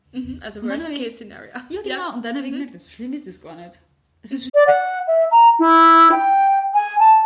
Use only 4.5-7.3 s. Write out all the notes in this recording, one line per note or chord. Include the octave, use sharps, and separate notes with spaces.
D5
F#5
E5
A#5
E4
G5
G#5
A5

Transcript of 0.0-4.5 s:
Mhm, also Worst-Case-Szenario. Ja, genau. Ja. Und dann habe ich mhm. gemerkt, so schlimm ist das gar nicht. Also es mhm.